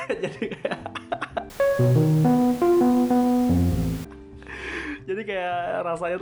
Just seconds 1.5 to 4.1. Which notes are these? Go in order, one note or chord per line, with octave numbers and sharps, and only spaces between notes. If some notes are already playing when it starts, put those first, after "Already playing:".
C#5
B2
D#3
B3
F4
B3
B3
F2
A1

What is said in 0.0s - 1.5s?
Jadi